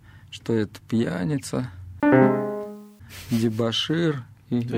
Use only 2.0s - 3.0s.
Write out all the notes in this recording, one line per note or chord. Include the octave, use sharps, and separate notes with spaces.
D4
C3
G#3